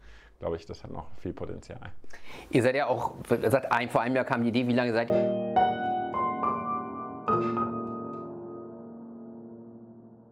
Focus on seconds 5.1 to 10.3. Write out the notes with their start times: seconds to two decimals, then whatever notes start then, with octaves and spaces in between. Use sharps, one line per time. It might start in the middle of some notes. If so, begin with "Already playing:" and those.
Already playing: A#2 G3 A#3 D#5
5.56 F#5
6.14 C6
6.43 D6
7.28 A#2 A3 D#6
7.57 D#6